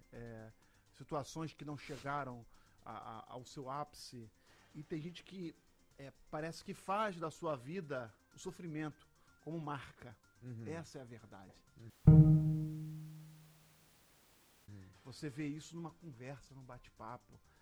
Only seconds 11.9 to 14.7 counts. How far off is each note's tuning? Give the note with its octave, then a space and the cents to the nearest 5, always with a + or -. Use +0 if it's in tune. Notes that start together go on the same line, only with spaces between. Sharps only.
D#3 +0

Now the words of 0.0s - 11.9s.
é, situações que não chegaram a- a- ao seu ápice. E tem gente que é, parece que faz da sua vida o sofrimento como marca. Essa é a verdade.